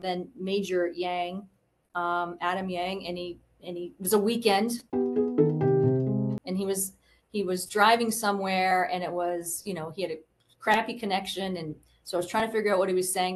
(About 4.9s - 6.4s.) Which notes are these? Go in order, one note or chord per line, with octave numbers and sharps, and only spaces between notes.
B3 G4
B3 G#4
D#3 A4
C3 G4
C3
G#3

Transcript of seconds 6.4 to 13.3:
and he was he was driving somewhere and it was you know he had a crappy connection and so i was trying to figure out what he was saying